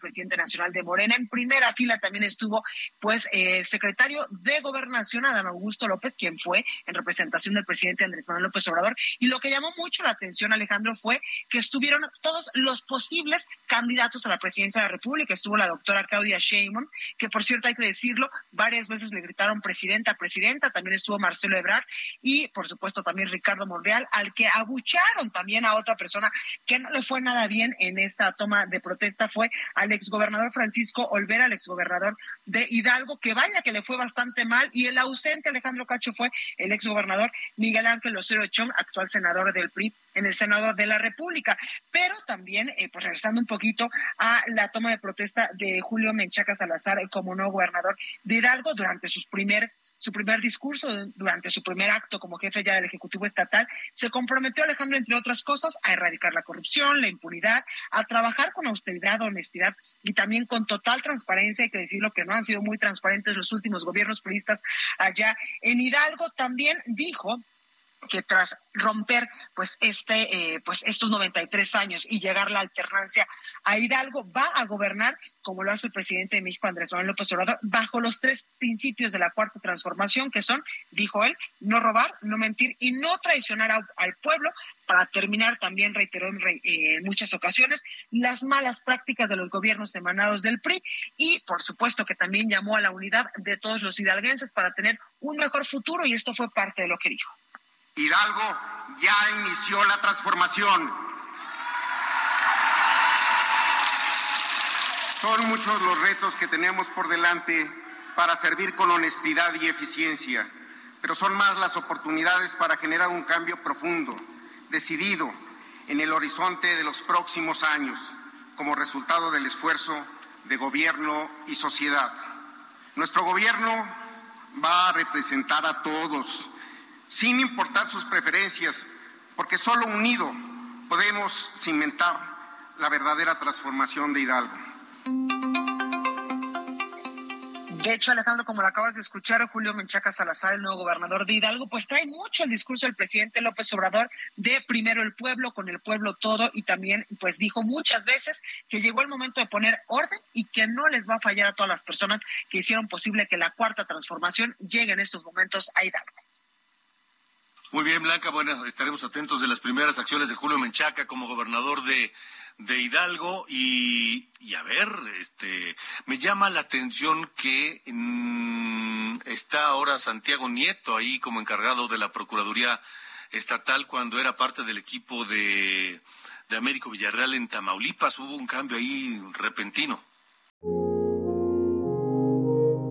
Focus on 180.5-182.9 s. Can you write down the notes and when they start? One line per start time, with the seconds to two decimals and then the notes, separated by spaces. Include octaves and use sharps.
180.64 F2 F3 A#3 G#4
181.24 F4
181.83 C3 D#3 C4 G#4
182.43 A#4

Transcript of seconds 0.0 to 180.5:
presidente nacional de Morena. En primera fila también estuvo, pues, el secretario de Gobernación, Adán Augusto López, quien fue en representación del presidente Andrés Manuel López Obrador. Y lo que llamó mucho la atención, Alejandro, fue que estuvieron todos los posibles candidatos a la presidencia de la República. Estuvo la doctora Claudia Sheinbaum, que por cierto hay que decirlo, varias veces le gritaron presidenta, presidenta. También estuvo Marcelo Ebrard y por supuesto también Ricardo Monreal, al que abucharon también a otra persona que no le fue nada bien en esta toma de protesta fue al exgobernador Francisco Olvera, al exgobernador de Hidalgo, que vaya que le fue bastante mal y el ausente Alejandro Cacho fue el exgobernador Miguel Ángel Osorio Chong, actual senador del PRI en el Senado de la República. Pero también, eh, pues regresando un poquito a la toma de protesta de Julio Menchaca Salazar como nuevo gobernador de Hidalgo durante sus primer su primer discurso, durante su primer acto como jefe ya del Ejecutivo Estatal, se comprometió Alejandro, entre otras cosas, a erradicar la corrupción, la impunidad, a trabajar con austeridad, honestidad y también con total transparencia. Hay que decirlo que no han sido muy transparentes los últimos gobiernos periodistas allá en Hidalgo. También dijo que tras romper pues este eh, pues estos 93 años y llegar la alternancia a Hidalgo va a gobernar como lo hace el presidente de México Andrés Manuel López Obrador bajo los tres principios de la cuarta transformación que son dijo él no robar no mentir y no traicionar al pueblo para terminar también reiteró en, en muchas ocasiones las malas prácticas de los gobiernos emanados del PRI y por supuesto que también llamó a la unidad de todos los hidalguenses para tener un mejor futuro y esto fue parte de lo que dijo. Hidalgo ya inició la transformación. Son muchos los retos que tenemos por delante para servir con honestidad y eficiencia, pero son más las oportunidades para generar un cambio profundo, decidido, en el horizonte de los próximos años, como resultado del esfuerzo de gobierno y sociedad. Nuestro gobierno va a representar a todos sin importar sus preferencias, porque solo unido podemos cimentar la verdadera transformación de Hidalgo. De hecho, Alejandro, como lo acabas de escuchar, Julio Menchaca Salazar, el nuevo gobernador de Hidalgo, pues trae mucho el discurso del presidente López Obrador de primero el pueblo, con el pueblo todo, y también pues dijo muchas veces que llegó el momento de poner orden y que no les va a fallar a todas las personas que hicieron posible que la cuarta transformación llegue en estos momentos a Hidalgo. Muy bien, Blanca. Bueno, estaremos atentos de las primeras acciones de Julio Menchaca como gobernador de, de Hidalgo y, y, a ver, este, me llama la atención que mm, está ahora Santiago Nieto ahí como encargado de la Procuraduría Estatal cuando era parte del equipo de, de Américo Villarreal en Tamaulipas. Hubo un cambio ahí repentino.